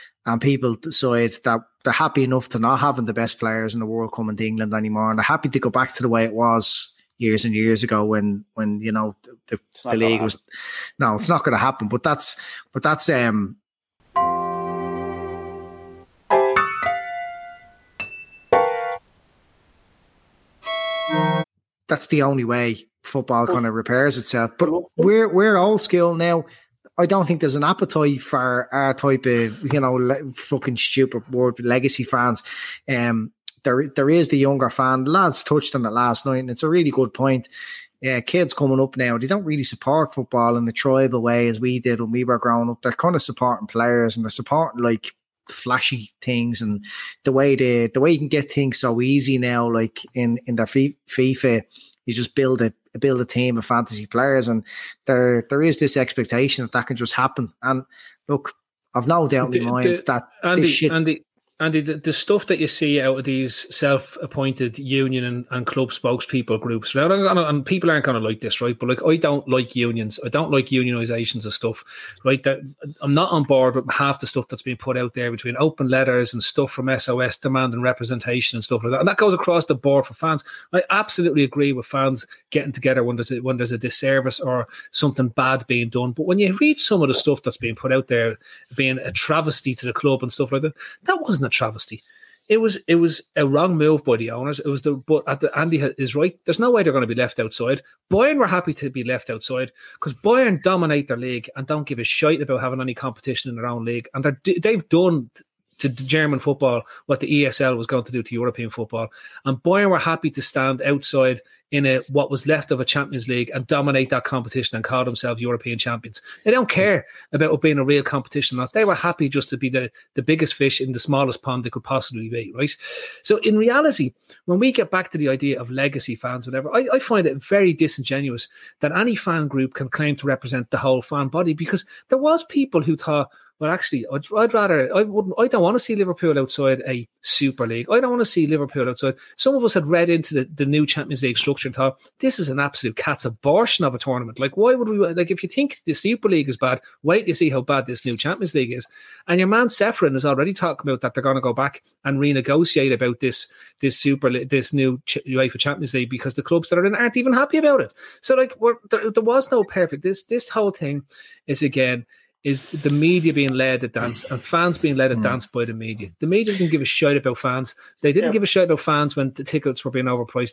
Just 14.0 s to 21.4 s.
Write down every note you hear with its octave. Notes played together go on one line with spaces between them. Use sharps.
F2 G4 F5 C6
G4 C5 E5 G#5 A5 B5
C#6 D#6 E6 F#6 A6 C#7
F5 B6
E7
A#4 B4 F5 G5 A5 C#6
E5 C#6
D#3 F3 D#4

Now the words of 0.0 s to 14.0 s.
and people decide that they're happy enough to not having the best players in the world coming to England anymore, and they're happy to go back to the way it was years and years ago when when you know the, the league was. No, it's not going to happen. But that's but that's um